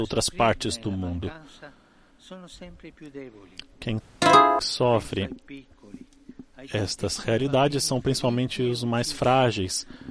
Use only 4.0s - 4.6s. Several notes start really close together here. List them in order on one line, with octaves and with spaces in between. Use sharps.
F4 E4 C5 G#4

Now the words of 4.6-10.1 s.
sofre estas realidades são principalmente os mais frágeis.